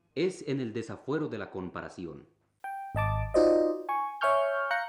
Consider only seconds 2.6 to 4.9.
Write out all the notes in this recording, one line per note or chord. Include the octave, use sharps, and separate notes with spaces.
G5
G#1 D#5 A5 D6
D#4 F4 F#4 C5 D5 D#5
G#5 C#6
C#5 E5 G#5 C#6 F6 G6
F5 A#5 F#6 G6 A#6 C#7